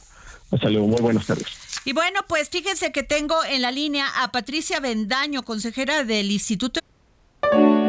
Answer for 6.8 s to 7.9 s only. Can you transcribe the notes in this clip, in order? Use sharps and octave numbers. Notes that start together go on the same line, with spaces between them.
D5
A3 D4 F#4 C#5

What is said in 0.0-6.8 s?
Hasta luego, muy buenas tardes. Y bueno, pues fíjense que tengo en la línea a Patricia Bendaño, consejera del Instituto